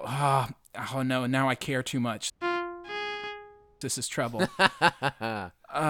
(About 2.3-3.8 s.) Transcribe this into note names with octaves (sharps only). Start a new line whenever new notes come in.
F4
G#4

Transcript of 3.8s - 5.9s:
This is trouble. uh,